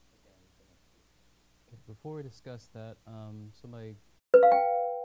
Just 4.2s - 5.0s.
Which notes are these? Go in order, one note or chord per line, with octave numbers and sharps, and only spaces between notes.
B4
F5
G5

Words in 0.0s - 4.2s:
again the next week. Okay, before we discuss that, um, somebody